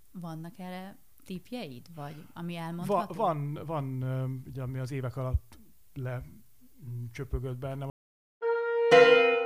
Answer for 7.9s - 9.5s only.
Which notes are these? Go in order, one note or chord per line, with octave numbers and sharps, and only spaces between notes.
A#4
C4 B4 F5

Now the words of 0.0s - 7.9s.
Vannak erre tipjeid, vagy ami elmondható? Va, van, van, ugye, ami az évek alatt lecsöpögött bennem.